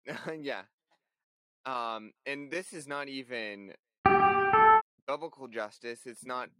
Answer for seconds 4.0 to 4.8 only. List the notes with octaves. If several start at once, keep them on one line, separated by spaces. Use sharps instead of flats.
G4
G4
A4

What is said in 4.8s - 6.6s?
biblical justice. It's not.